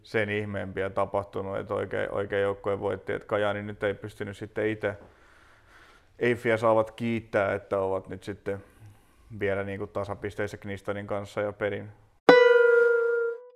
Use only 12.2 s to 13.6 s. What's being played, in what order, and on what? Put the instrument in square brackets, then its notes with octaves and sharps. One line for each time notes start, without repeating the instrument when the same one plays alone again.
[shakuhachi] A#4 [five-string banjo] B4